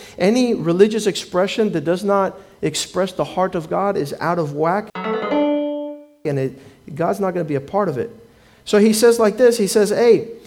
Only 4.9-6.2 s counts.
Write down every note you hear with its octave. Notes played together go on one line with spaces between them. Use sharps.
F#3
A3
B3
G#3
D4